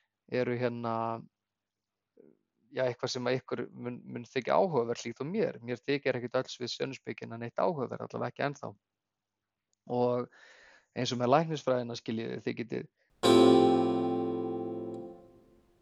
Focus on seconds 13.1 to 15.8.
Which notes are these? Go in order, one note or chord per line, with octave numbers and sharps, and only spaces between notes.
A2 F3 C4 G4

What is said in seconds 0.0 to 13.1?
eru hérna já, eitthvað sem að ykkur mun, mun þykja áhugaverð líkt og mér. Mér þykir ekkert alls við sjönnusbyggina neitt áhugaverð, allavega ekki ennþá. Og eins og með læknisfræðina skiljiði, þið getið